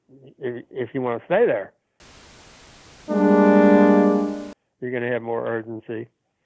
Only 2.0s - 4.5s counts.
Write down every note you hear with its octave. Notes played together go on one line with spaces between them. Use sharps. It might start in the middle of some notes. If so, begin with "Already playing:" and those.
G3 G#3 A#3 D4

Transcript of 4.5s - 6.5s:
you're going to have more urgency,